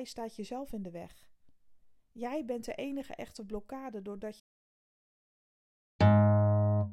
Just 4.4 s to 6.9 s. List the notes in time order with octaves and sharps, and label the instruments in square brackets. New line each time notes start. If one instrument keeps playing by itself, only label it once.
[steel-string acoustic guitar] G#2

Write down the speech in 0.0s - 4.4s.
staat jezelf in de weg. Jij bent de enige echte blokkade doordat